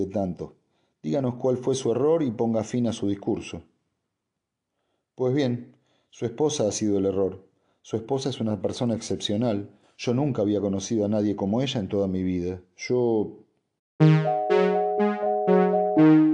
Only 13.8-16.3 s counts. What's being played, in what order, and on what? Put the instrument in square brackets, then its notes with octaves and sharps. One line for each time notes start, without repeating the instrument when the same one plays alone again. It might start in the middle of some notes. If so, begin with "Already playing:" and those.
[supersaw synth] D#3 [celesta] G#4
[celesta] D#5 F#5
[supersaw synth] F#3 [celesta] G#4
[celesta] D#5 F#5
[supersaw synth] G#3 [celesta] G#4
[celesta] D#5 F#5
[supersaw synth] F#3 [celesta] G#4
[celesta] D#5 F#5
[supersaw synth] D#3 [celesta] D#4